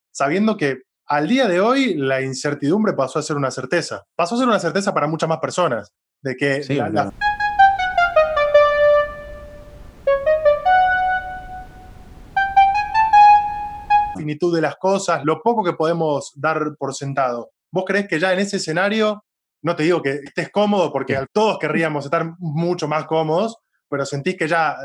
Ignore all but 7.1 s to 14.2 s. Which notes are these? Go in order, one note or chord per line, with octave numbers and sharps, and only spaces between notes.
G#5
G#5
G5
F#5
F5
D#5
D5
D5
C#5
D#5
D5
F#5
G5
G5
G#5
A5
G#5
G#5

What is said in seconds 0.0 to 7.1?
sabiendo que al día de hoy la incertidumbre pasó a ser una certeza. Pasó a ser una certeza para muchas más personas de que la,